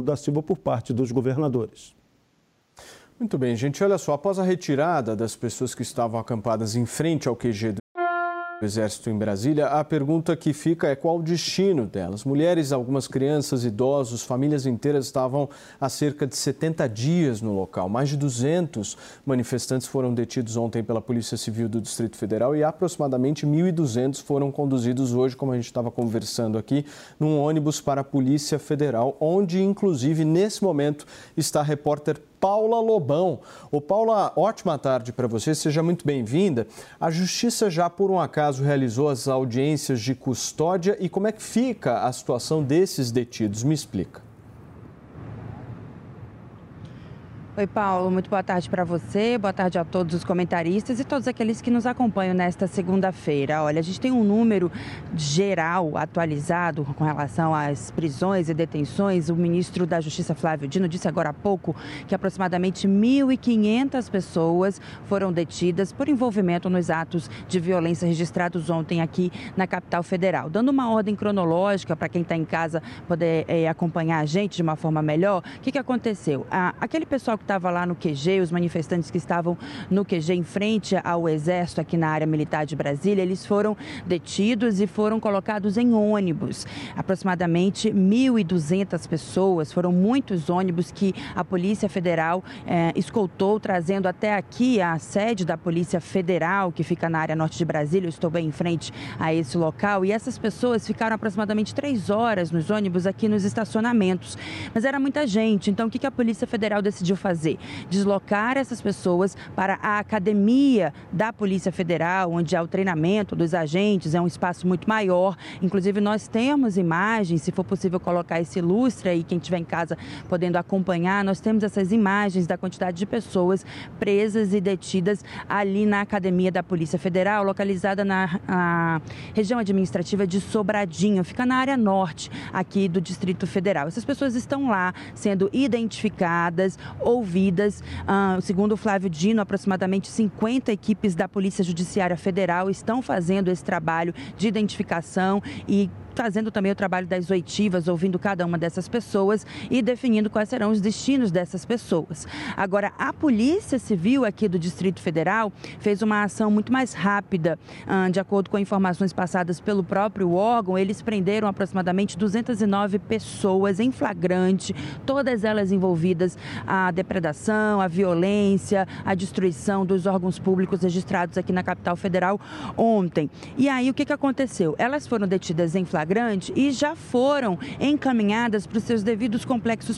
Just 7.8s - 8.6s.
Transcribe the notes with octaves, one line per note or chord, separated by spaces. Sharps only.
F4